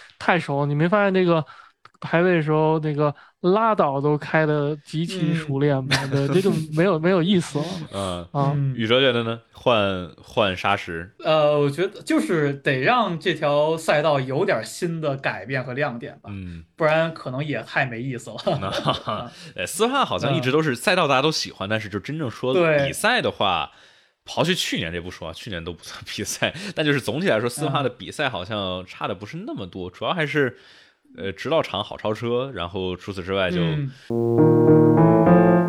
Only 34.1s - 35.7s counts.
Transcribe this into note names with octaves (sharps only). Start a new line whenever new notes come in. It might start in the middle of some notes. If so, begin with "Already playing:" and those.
Already playing: A#2
D#3
D#3
A2 E3
A2 F3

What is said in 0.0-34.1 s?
太熟，你没发现那个排位时候那个拉倒都开的极其熟练吗？对， 这就没有没有意思了嗯，啊。嗯宇哲觉得呢？换换沙石，呃，我觉得就是得让这条赛道有点新的改变和亮点吧，嗯，不然可能也太没意思了。那哈哈，呃，斯帕好像一直都是赛道大家都喜欢，但是就真正说对比赛的话。刨去去年这不说，去年都不算 比赛，但就是总体来说，斯帕的比赛好像差的不是那么多，主要还是呃直道厂好超车，然后除此之外就、嗯